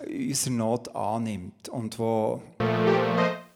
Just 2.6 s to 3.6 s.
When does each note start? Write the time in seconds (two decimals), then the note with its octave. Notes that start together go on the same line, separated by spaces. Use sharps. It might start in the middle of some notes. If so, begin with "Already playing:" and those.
Already playing: A#2 F3 A3
2.87 G4
3.17 C5 D#5